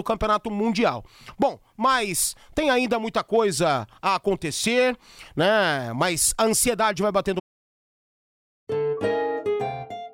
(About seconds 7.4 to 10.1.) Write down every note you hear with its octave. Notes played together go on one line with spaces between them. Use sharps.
D3 A4
C#4 E4 A#4 D#5 G#5
G#4
D2 C3 F5 G5
F5